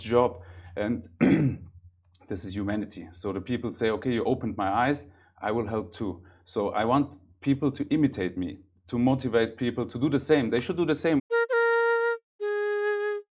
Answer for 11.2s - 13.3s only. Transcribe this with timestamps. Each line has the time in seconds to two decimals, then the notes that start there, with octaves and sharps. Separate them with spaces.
11.31 A#4
11.49 C5
11.53 A#4
12.40 G#4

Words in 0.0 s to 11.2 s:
job. And this is humanity. So the people say, okay, you opened my eyes, I will help too. So I want people to imitate me, to motivate people to do the same. They should do the same.